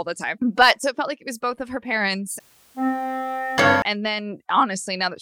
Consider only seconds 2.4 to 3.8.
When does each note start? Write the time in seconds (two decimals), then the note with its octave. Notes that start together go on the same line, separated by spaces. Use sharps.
2.78 C4
3.58 G2 C#5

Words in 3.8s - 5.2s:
and then honestly, now that